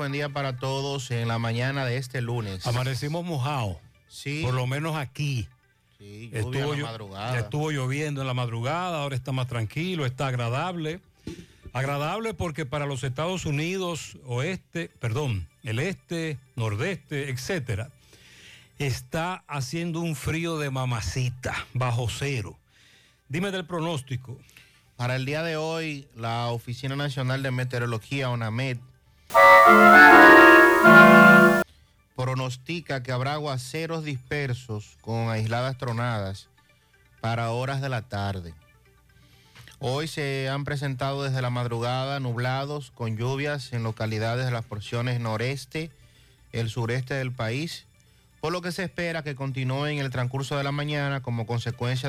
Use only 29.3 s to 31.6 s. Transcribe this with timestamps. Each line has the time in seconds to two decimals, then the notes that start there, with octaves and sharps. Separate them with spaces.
29.36 C#5 E5 F#5 A#5 B5 D6
29.66 G#3 F4 A4 F5
29.92 D4 A4 F5 F#5 G#5 A5
30.09 E4 F4 G4 A#4 C#5 D#5
30.84 E3 G3 A3 F4